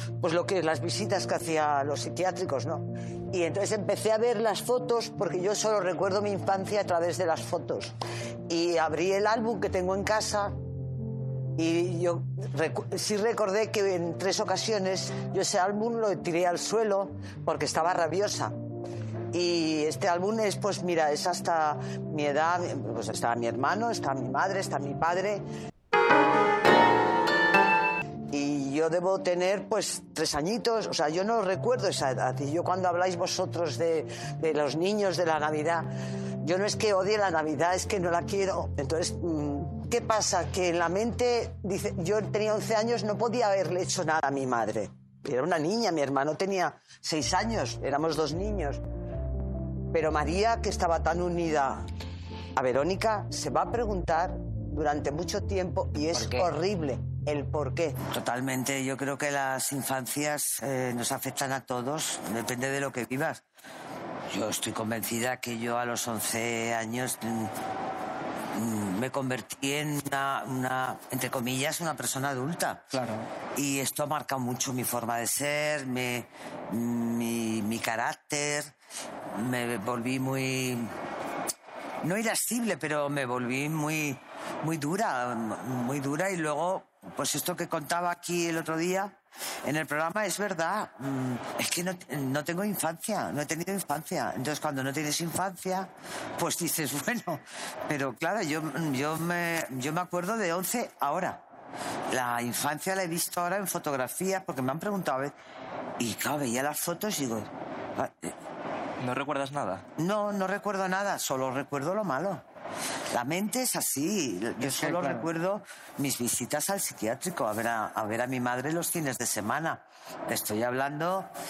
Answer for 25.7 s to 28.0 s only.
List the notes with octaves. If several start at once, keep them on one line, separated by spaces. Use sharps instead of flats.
F3 F#4 G#4 A#4
C#3 D4 D#4 B4
G#3 G#4 A4
D2 A#2 E3 F3 G#3 F#4 A4 A#5
D5 F#6
G3 A5